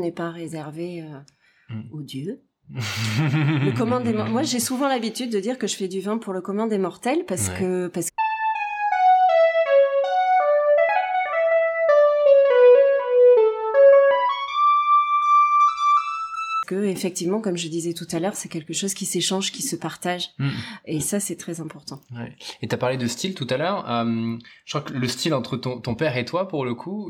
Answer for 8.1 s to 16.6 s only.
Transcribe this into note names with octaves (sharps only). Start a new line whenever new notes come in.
A5
G#5
F#5
E5
C#5
F#5
D5
E5
G#5
F#5
F#5
D5
E5
E5
D5
C#5
C#5
B4
C#5
B4
A4
C#5
C#5
B5
C#6
D6
D6
D6
E6
D6
E6
E6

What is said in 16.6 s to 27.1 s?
que effectivement comme je disais tout à l'heure c'est quelque chose qui s'échange qui se partage. Mm. et ça c'est très important. Ouais. et t'as parlé de style tout à l'heure. Euh, je crois que le style entre ton, ton père et toi pour le coup